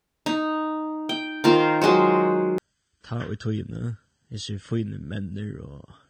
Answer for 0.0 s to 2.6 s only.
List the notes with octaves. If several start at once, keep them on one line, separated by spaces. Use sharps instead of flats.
D#4
G5
D#3 F4 A#4 C5
F#3 G#3 F#4 C5